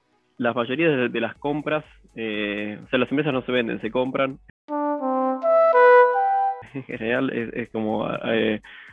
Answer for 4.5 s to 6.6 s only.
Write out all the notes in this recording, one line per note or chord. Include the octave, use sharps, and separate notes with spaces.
D4
C4
E5
B4
G5